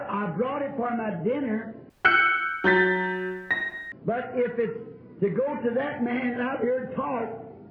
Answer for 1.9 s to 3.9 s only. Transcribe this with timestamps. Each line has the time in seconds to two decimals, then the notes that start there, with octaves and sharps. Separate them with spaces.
2.05 E6 F#6 G6 C#7
2.64 F#3 G6 A6 B6
3.51 A#6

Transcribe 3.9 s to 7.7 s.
but if it's to go to that man out here taught,